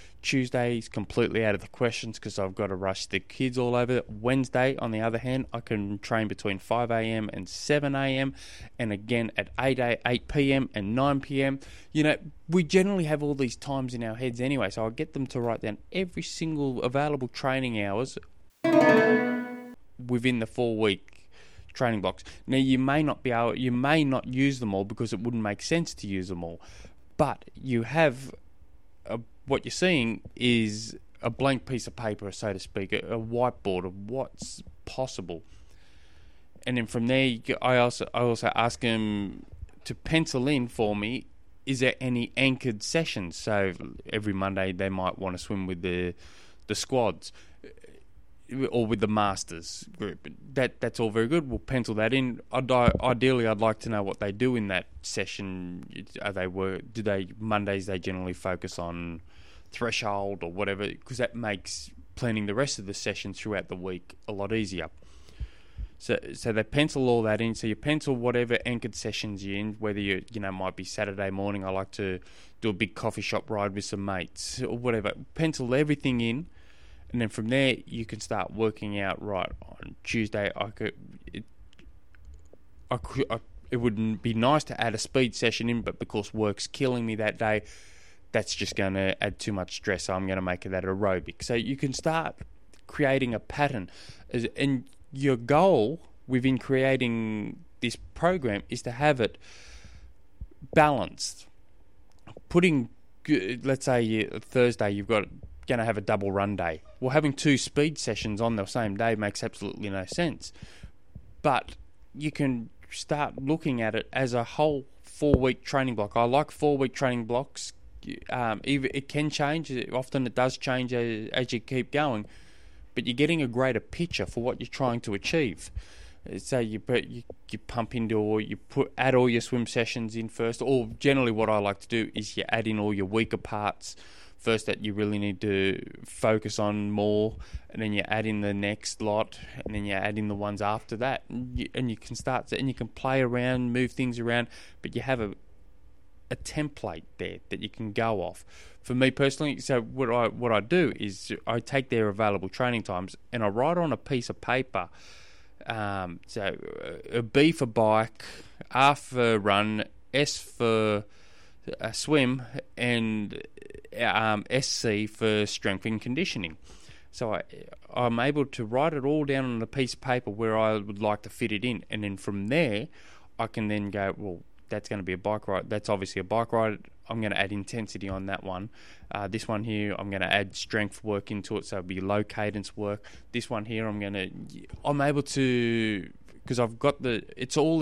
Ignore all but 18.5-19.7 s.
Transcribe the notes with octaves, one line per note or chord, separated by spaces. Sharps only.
E4
D#4
B3
A3
B3